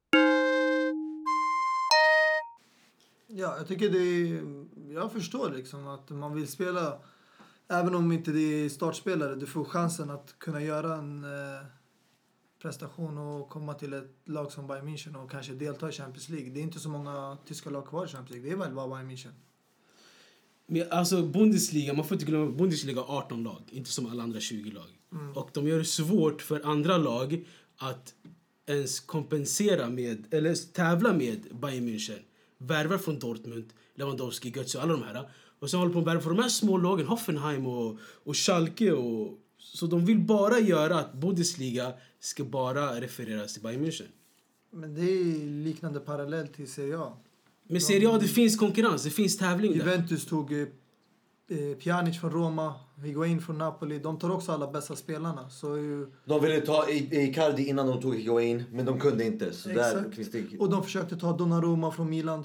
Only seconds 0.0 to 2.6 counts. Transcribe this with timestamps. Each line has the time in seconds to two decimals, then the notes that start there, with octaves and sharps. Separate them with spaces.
0.13 D#4 C5
1.26 C6
1.91 D#5 A#5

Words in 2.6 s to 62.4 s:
Ja, jag tycker det är, Jag förstår liksom att man vill spela... Även om inte det är startspelare, du får chansen att kunna göra en eh, prestation och komma till ett lag som Bayern München och kanske delta i Champions League. Det är inte så många tyska lag kvar i Champions League. Det är väl bara Bayern München. Men alltså Bundesliga, man får inte glömma Bundesliga har 18 lag, inte som alla andra 20 lag. Och de gör det svårt för andra lag att ens kompensera med, eller tävla med Bayern München. Värvar från Dortmund, Lewandowski, Götze, alla de här. Och sen håller på att värva för de här små lagen, Hoffenheim och, och Schalke och... Så de vill bara göra att Bundesliga ska bara refereras till Bayern München. Men det är liknande parallell till Serie A. Men Serie A, det finns konkurrens, det finns tävling där. Juventus tog eh, eh, Pjanic från Roma, Higuain från Napoli. De tar också alla bästa spelarna. Så ju, De ville ta I- Icardi innan de tog Higuain, men de kunde inte. Så där Exakt. finns det... Och de försökte ta Donnarumma från Milan.